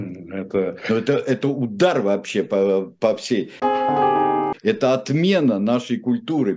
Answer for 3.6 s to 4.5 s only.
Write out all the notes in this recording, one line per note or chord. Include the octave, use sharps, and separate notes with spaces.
C4 G#4
D3
G#4
G4
D#4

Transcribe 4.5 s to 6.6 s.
Это отмена нашей культуры.